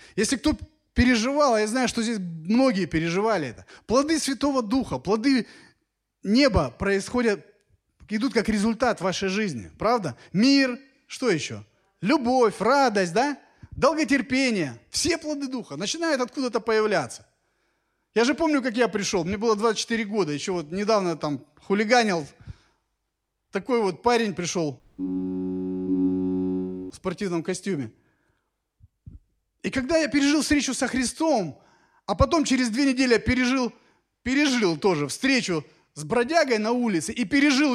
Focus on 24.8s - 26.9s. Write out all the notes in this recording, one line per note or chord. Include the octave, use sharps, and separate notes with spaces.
F#2
F#2